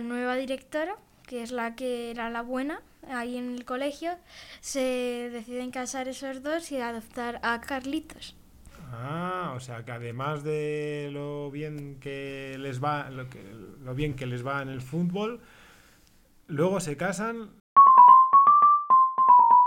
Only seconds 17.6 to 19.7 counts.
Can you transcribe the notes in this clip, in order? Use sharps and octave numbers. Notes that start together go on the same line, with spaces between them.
C#6
C6
B5
C6
C#6
D6
D6
C6
C6
B5
A#5
B5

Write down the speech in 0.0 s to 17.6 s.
nueva directora, que es la que era la buena ahí en el colegio, se deciden casar esos dos y adoptar a Carlitos. Ah, o sea que además de lo bien que les va, lo, que, lo bien que les va en el fútbol, luego se casan